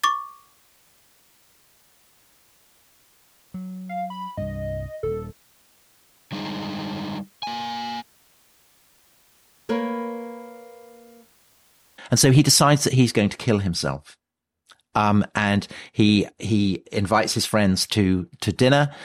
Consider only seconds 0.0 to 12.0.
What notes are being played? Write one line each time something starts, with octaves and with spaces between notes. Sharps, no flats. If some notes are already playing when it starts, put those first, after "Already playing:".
C#6 D6 A6
F#3
F5
B5
C2 G2 D#5
D#1 D#3 A4
D3 G3 G#3 D#4
A#3 G#5
A#3 A#4 B4 C#5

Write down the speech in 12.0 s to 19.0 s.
And so he decides that he's going to kill himself. Um, and he, he invites his friends to, to dinner.